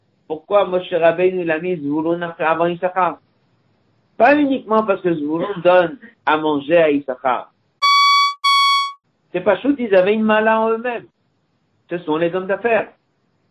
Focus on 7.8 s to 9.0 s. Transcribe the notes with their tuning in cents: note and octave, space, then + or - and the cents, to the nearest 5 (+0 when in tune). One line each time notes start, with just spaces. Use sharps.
C#6 +35
C#6 +15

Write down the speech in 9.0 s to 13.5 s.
C'est pas chouette, ils avaient une mala en eux-mêmes. Ce sont les hommes d'affaires.